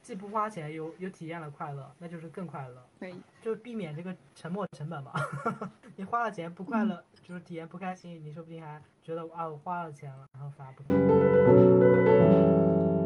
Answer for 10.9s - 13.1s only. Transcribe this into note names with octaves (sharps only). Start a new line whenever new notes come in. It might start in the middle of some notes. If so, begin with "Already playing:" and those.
Already playing: F#2 C#3 G3 B4
A4
B4
B4
B2 F#3 C#4 A4
B4
B4
A4 C#5
F#2 E3 G3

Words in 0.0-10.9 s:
既不花钱，又又体验了快乐，那就是更快乐。可以，就避免这个沉没成本嘛。你花了钱不快乐，就是体验不开心，你说不定还觉得啊，我花了钱了，然后反而不。